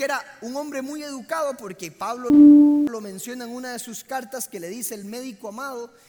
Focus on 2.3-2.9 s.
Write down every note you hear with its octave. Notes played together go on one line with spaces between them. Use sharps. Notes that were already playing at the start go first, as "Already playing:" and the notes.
Already playing: D4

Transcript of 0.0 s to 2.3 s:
era un hombre muy educado porque Pablo